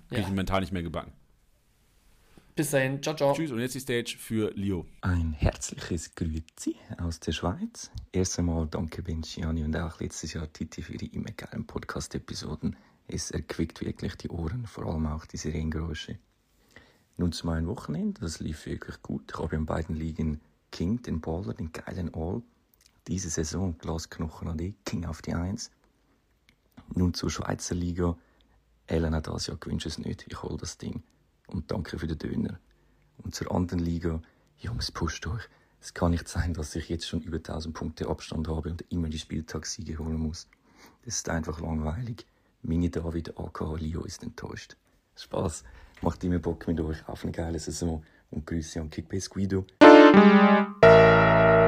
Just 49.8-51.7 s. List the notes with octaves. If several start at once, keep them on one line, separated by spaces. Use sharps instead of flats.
D4 D#4 F4 A4
G3 G#3
A1 A#4 E5